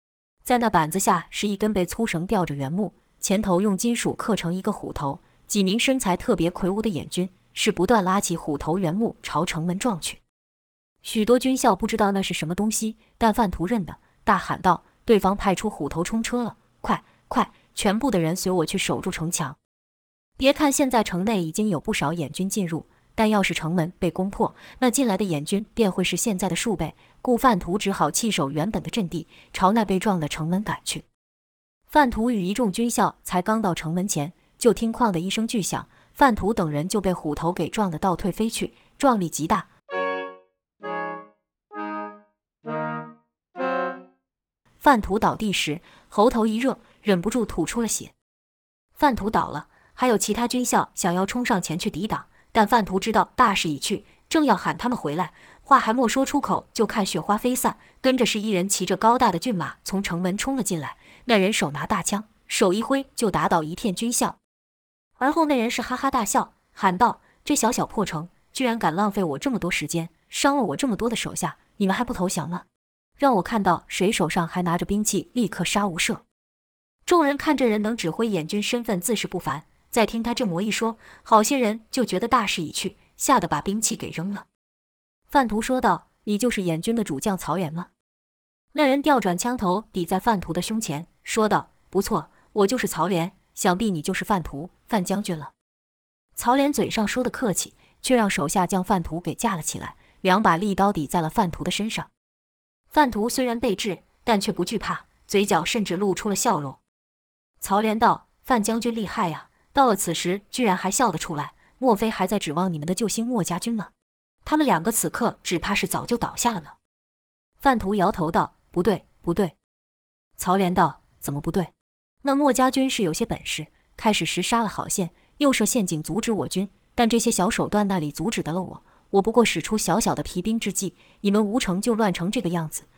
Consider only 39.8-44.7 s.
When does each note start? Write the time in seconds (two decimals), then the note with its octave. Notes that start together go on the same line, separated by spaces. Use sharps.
39.90 F#3 C#4 F#4 A#4 C#5
40.82 F3 G#3 D#4 G#4 C#5
41.73 G#3 D#4 G#4
42.65 D#3 A#3 D#4
43.57 F#3 C4 F4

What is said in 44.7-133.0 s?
范图倒地时，喉头一热，忍不住吐出了血。范图倒了。还有其他军校想要冲上前去抵挡，但范图知道大势已去，正要喊他们回来，话还没说出口，就看雪花飞散，跟着是一人骑着高大的骏马从城门冲了进来。那人手拿大枪，手一挥就打倒一片军校。而后那人是哈哈大笑，喊道：“这小小破城，居然敢浪费我这么多时间，伤了我这么多的手下，你们还不投降吗？让我看到谁手上还拿着兵器，立刻杀无赦！”众人看这人能指挥燕军，身份自是不凡。再听他这么一说，好些人就觉得大势已去，吓得把兵器给扔了。范图说道：“你就是燕军的主将曹岩吗？”那人调转枪头抵在范图的胸前，说道：“不错，我就是曹连，想必你就是范图，范将军了。”曹连嘴上说的客气，却让手下将范图给架了起来，两把利刀抵在了范图的身上。范图虽然被制，但却不惧怕，嘴角甚至露出了笑容。曹连道：“范将军厉害呀！”到了此时，居然还笑得出来，莫非还在指望你们的救星墨家军吗？他们两个此刻只怕是早就倒下了呢。范图摇头道：“不对，不对。”曹连道：“怎么不对？那墨家军是有些本事，开始时杀了好线，又设陷阱阻止我军，但这些小手段那里阻止得了我？我不过使出小小的皮兵之计，你们吴城就乱成这个样子。